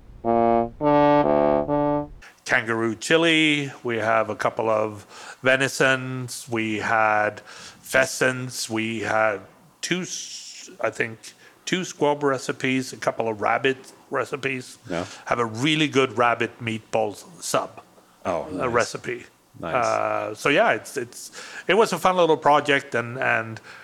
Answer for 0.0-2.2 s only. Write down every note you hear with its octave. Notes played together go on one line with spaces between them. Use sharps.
A#2
D3
D2
D3